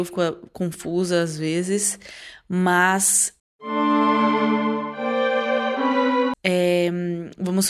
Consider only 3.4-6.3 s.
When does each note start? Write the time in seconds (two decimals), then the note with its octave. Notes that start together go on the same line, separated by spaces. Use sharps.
3.65 D3 A3 D4 C6
4.94 A#3 C5 D5 G5
5.76 C4 C#4 B4 B5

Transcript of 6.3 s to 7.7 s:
é, vamos